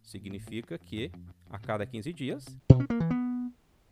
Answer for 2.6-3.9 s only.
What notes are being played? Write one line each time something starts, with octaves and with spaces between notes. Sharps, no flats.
B2
C#4
A#3
E3
B3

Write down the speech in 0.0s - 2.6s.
Significa que a cada 15 dias,